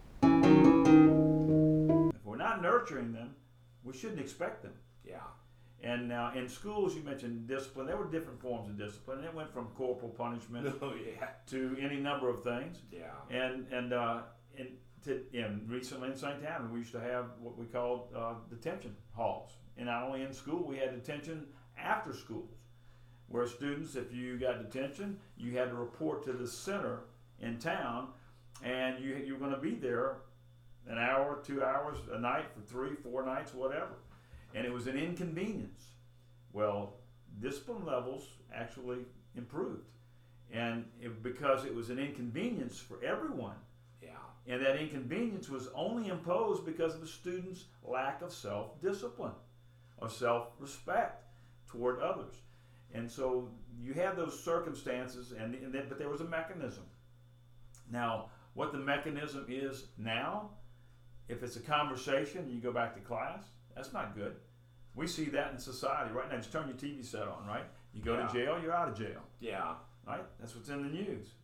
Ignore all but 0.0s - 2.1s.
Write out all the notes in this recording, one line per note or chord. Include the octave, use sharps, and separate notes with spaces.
E3 C#4
D#3 F#3
E3 C#4
D#3
D#3
D#3
E4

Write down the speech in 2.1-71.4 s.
If we're not nurturing them, we shouldn't expect them. Yeah. And now in schools, you mentioned discipline. There were different forms of discipline. and It went from corporal punishment Oh yeah. to any number of things. Yeah. And and uh, and to, and recently in St. Tammany, we used to have what we called uh, detention halls. And not only in school, we had detention after schools, where students, if you got detention, you had to report to the center in town, and you you were going to be there an hour, two hours a night for three, four nights, whatever. And it was an inconvenience. Well, discipline levels actually improved, and it, because it was an inconvenience for everyone. Yeah. And that inconvenience was only imposed because of the student's lack of self discipline or self respect toward others. And so you had those circumstances, and, and then, but there was a mechanism. Now, what the mechanism is now, if it's a conversation you go back to class, that's not good. We see that in society right now. Just turn your TV set on, right? You go Yeah. to jail, you're out of jail. Yeah. right? That's what's in the news.